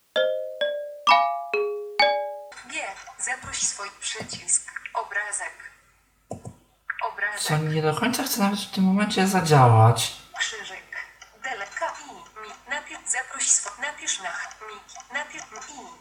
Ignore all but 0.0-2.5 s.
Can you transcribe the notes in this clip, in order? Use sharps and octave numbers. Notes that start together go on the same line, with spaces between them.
C5 D#5
D5
F5 G#5 B5 D6
G#4
D5 G#5